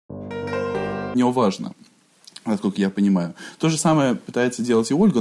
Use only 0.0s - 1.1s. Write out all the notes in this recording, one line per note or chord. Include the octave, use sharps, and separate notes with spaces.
G1
A#4
G1 A#4
C5
G1 G4